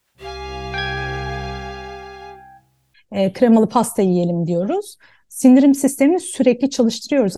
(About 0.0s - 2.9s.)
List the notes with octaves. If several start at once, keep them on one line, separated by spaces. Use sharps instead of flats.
C2 G4 F5 G#5
G5 G#6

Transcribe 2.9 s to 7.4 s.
e, kremalı pasta yiyelim diyoruz sindirim sistemini sürekli çalıştırıyoruz.